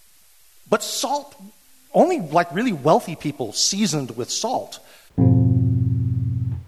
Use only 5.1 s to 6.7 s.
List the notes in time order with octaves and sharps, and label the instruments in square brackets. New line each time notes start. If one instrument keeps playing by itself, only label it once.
[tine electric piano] F2 G#2 B2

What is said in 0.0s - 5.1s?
but salt, only like really wealthy people seasoned with salt